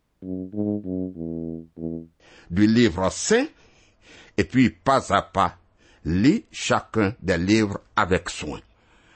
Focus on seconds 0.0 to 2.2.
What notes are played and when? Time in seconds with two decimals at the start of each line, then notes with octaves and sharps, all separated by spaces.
0.22 F#2
0.53 G#2
0.85 F#2
1.15 E2
1.78 E2